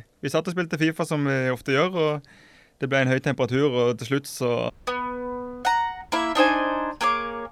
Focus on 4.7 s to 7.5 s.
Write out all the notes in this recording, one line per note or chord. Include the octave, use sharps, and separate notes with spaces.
B3
F#5 A#5
A#3 E4 E5
D4 D#4 C5 G#5
A#3 G#4 C#5 D6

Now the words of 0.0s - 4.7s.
vi satt og spilte Fifa som vi ofte gjør, og det ble en høy temperatur. Og til slutt så,